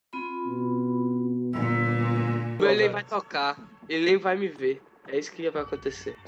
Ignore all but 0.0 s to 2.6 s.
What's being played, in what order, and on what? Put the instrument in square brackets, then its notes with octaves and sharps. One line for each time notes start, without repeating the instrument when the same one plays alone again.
[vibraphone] C4 F4 B5
[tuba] B2
[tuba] G1 [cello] A#2 [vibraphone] E6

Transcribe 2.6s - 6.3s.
meu ele vai tocar. Ele nem vai me ver. É isso que vai acontecer.